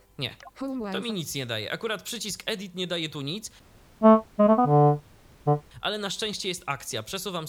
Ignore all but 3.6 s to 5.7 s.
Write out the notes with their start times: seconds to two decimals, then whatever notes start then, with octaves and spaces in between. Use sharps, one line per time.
4.03 A3
4.39 G#3
4.48 A3
4.58 B3
4.66 D3
5.47 D3